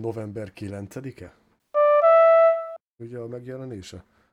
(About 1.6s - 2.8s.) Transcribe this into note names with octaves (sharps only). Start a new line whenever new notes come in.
D5
E5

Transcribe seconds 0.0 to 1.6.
november 9-e,